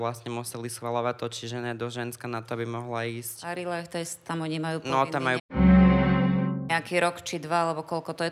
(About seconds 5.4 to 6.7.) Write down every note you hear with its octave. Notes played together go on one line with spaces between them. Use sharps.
C#2 F#3 C4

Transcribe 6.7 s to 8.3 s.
nejaký rok či dva, alebo koľko to je.